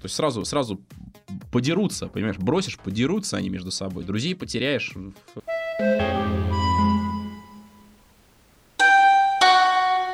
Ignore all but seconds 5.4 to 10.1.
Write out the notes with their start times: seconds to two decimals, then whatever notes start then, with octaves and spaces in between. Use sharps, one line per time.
5.47 E5
5.79 G#3 C5
5.99 F2 G#4 C#5 G5
6.15 G#2 G4
6.50 B5
6.78 G#3
8.80 G5
9.41 F#4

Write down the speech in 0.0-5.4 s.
То есть сразу, сразу подерутся, понимаешь, бросишь, подерутся они между собой. Друзей потеряешь,